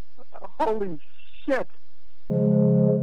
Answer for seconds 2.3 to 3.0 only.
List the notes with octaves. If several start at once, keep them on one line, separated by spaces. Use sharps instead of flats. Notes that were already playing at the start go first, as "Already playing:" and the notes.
Already playing: C#3 F3 G#3